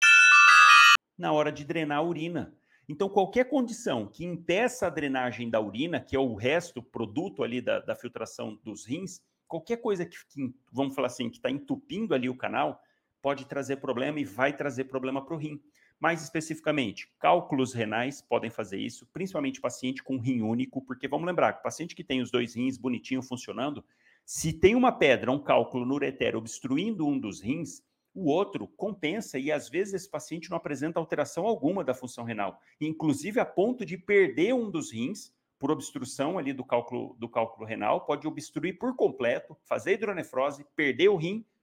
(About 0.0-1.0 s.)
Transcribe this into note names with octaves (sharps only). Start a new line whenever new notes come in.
F6 F#6 A6 D7 E7 G7
F#6
D6
D#6 F#6 G#6 B6 E7
F6 A#6 D#7 F#7
D6 A#6 F#7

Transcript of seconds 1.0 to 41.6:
na hora de drenar a urina. Então, qualquer condição que impeça a drenagem da urina, que é o resto, produto ali da, da filtração dos rins, qualquer coisa que, que vamos falar assim, que está entupindo ali o canal, pode trazer problema e vai trazer problema para o rim. Mais especificamente, cálculos renais podem fazer isso, principalmente paciente com rim único, porque vamos lembrar que paciente que tem os dois rins bonitinho funcionando, se tem uma pedra, um cálculo no ureter obstruindo um dos rins, o outro compensa e às vezes esse paciente não apresenta alteração alguma da função renal, inclusive a ponto de perder um dos rins por obstrução ali do cálculo do cálculo renal, pode obstruir por completo, fazer hidronefrose, perder o rim